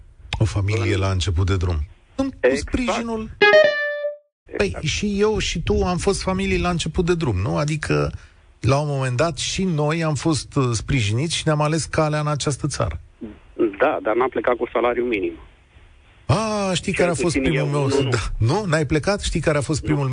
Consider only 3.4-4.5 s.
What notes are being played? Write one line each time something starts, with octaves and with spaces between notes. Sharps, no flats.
G#4
D#5
D5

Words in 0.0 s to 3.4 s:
O familie la început de drum. Cu exact, sprijinul.